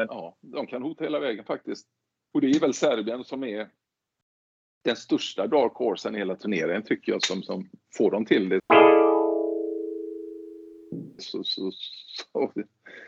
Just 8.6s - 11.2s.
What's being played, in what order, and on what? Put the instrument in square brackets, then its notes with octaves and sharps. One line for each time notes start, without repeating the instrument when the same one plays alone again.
[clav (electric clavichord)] E4 G#4 A4 D5 D#5 F5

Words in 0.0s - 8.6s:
Hela, ja, de kan hota hela vägen faktiskt. Och det är väl Serbien som är den största dark horsen i hela turneringen tycker jag som, som får dem till det